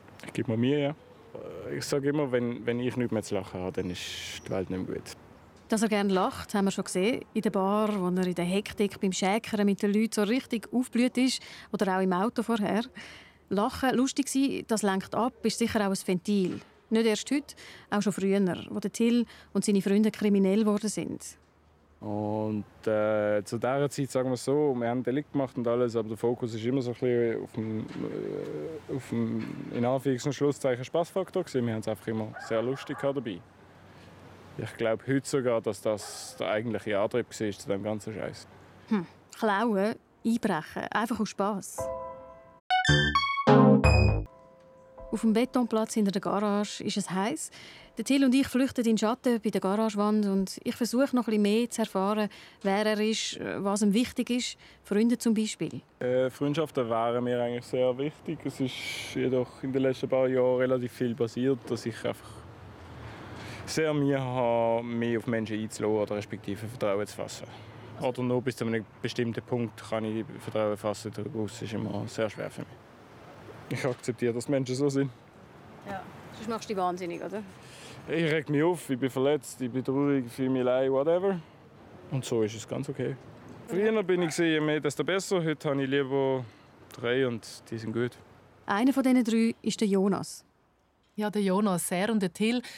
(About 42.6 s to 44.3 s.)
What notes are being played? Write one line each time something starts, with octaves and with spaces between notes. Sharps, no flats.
F#5
D2 G6 A6
C#6
C#3 G#3 A#3 C4
D2 G#2 D#7
G#1